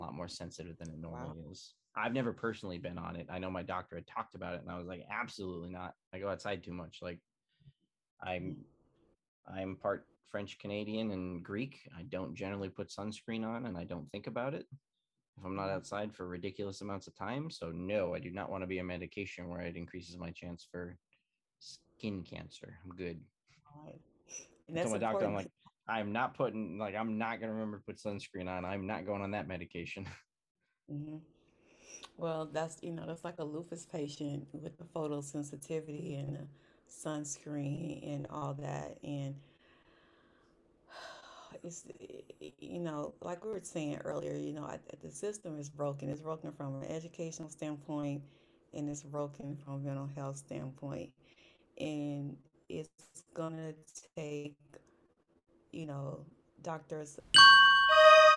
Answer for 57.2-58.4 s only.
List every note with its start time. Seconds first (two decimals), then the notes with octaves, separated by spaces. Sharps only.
57.34 C#6 G6 F#7
57.87 D#5 D#6